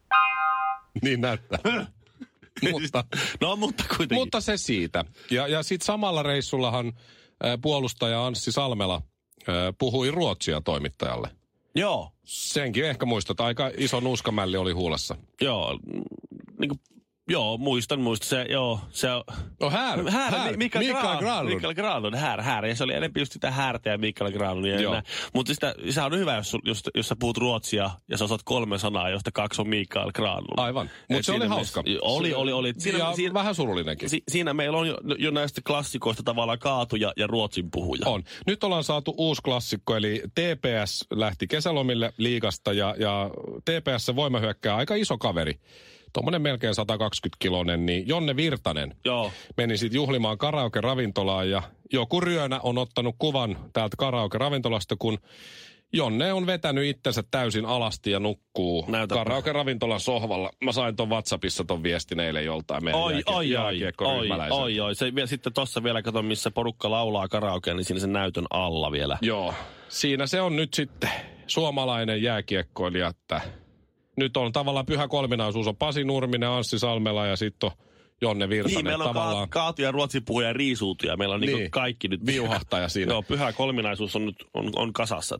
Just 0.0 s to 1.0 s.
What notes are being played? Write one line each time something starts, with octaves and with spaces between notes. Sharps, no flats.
G5 C6 D#6 F6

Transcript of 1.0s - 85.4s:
niin näyttää. mutta, No, mutta kuitenkin. mutta se siitä. Ja, ja sitten samalla reissullahan ää, puolustaja Anssi Salmela ää, puhui ruotsia toimittajalle. Joo, Senkin ehkä muistat, aika iso nuuskamälli oli huulessa. joo. Niin kuin, joo, muistan, muistan. Se, joo, se on... No här, Här, här. Mikael, Mikael Granlund. Mikael Granlund, här, här. Ja se oli enemmän just sitä härtä ja Mikael Granlundia. Mutta sitä, se on hyvä, jos, jos, jos sä puhut ruotsia ja sä osaat kolme sanaa, josta kaksi on Mikael Granlund. Aivan. Mutta se oli hauska. mielessä- Oli, oli, oli. Siinä, ja siinä, vähän surullinenkin. si, siinä meillä on jo, jo näistä klassikoista tavallaan kaatuja ja ruotsin puhuja. On. Nyt ollaan saatu uusi klassikko, eli TPS lähti kesälomille liigasta ja, ja TPS voimahyökkää aika iso kaveri. Tuommoinen melkein 120-kilonen, niin Jonne Virtanen Joo. meni sitten juhlimaan karaoke-ravintolaan ja joku ryönä on ottanut kuvan täältä karaoke-ravintolasta, kun Jonne on vetänyt itsensä täysin alasti ja nukkuu Näytäpä. karaoke-ravintolan sohvalla. Mä sain ton WhatsAppissa ton viestin eilen joltain meidän Oi, jääkie- oi, oi, oi, oi, oi. Se, vielä, sitten tuossa vielä, kato, missä porukka laulaa karaokea, niin siinä sen näytön alla vielä. Joo, siinä se on nyt sitten suomalainen jääkiekkoilija, että nyt on tavallaan pyhä kolminaisuus. On Pasi Nurminen, Anssi Salmela ja sitten on Jonne Virtanen Niin, meillä on tavallaan. ka- kaatuja, ruotsin puhuja ja riisuutuja. Meillä on niin. Niin. Kaikki nyt. Viuhahtaja siinä. Joo, pyhä kolminaisuus on nyt on, on kasassa.